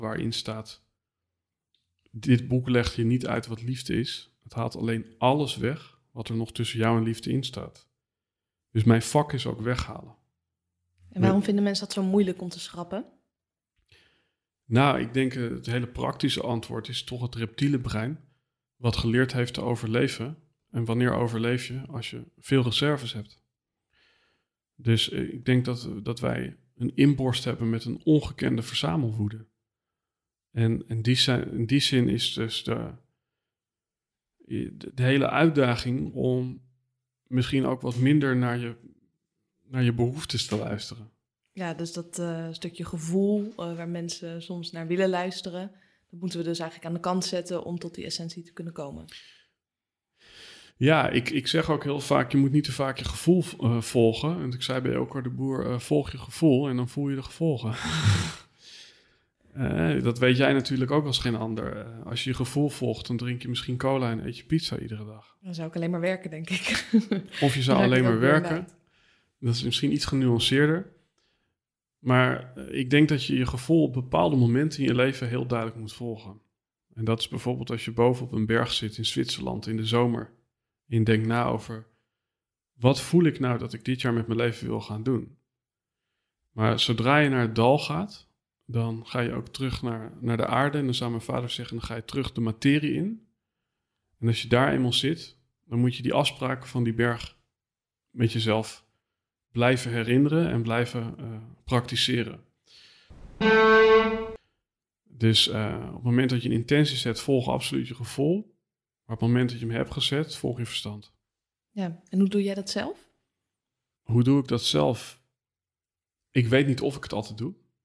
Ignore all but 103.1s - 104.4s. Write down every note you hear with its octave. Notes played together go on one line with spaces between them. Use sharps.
A3